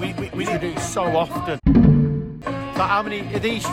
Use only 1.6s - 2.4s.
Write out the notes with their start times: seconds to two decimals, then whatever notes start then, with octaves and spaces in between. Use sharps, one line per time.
1.66 C#4
1.75 A#3
1.83 D3